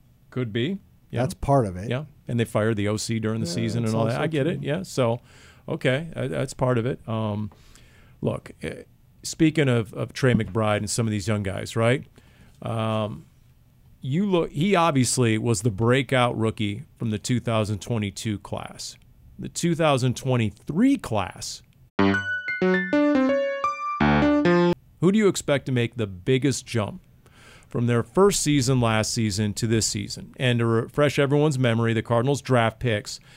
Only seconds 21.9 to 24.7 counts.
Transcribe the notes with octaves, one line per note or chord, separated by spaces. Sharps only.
G2
F#6
C7
F#3
A6
D4
C4
C#5
D6
D2
D4
F3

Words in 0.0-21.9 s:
Could be. Yeah. That's part of it. Yeah, and they fired the OC during the season and all that. I get true. it. Yeah, so okay, uh, that's part of it. Um, look, eh, speaking of, of Trey McBride and some of these young guys, right? Um, you look. He obviously was the breakout rookie from the 2022 class. The 2023 class.